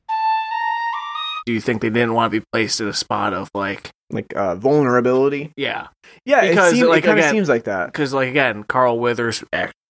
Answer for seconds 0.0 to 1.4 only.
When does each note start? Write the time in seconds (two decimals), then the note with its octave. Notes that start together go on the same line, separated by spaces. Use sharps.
0.08 A5
0.50 A#5
0.93 D6
1.14 D#6